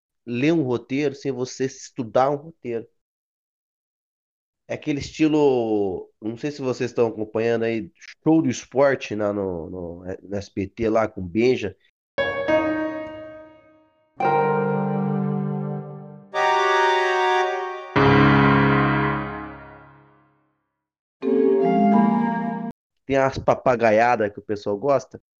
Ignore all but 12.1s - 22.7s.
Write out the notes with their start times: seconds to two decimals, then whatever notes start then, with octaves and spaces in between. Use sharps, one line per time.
12.18 C#5
12.48 D#4
14.20 D3 G3 A#4 C5 G5
16.34 F#4 G4 C#5 D#5 A#5 D6
17.96 C#2 G#2 C#3
21.22 A#3 C4 C#4 G4 A4
21.62 F3 G#3 F5
21.91 A#3 F5 G#5 B5